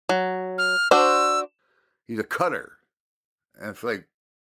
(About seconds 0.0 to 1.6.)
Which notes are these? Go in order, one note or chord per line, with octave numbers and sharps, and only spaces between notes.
F#3
F6
D4 F#4 C5 E6